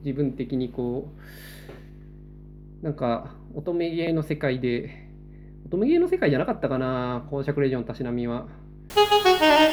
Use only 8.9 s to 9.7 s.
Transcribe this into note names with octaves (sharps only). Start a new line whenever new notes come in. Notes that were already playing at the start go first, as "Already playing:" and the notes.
G#4
G#4
F#4
D#4
D4
D#4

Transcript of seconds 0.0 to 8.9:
自分的にこう、なんか乙女芸の世界で、乙女芸の世界じゃなかったかな、公爵令嬢のたしなみは。